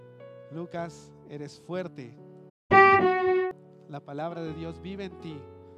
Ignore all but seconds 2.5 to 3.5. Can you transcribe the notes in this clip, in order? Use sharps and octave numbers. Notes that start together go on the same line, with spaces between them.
G4
F#4